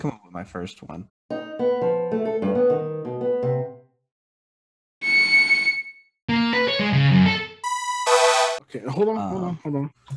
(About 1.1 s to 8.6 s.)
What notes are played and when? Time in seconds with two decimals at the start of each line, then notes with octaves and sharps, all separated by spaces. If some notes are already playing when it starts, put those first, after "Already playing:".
1.30 D#4
1.59 B3
1.81 F3
2.11 A3
2.25 A4
2.42 G2
2.55 B3
2.70 D#3
3.05 B2
3.21 B3
3.43 C3
5.04 C#7
6.29 A#3
6.53 B4
6.68 C#5
6.80 G#3
6.93 C#3
7.11 F#2
7.26 A4
7.64 B5
8.06 B4 E5 G5 A5 C#6 D#6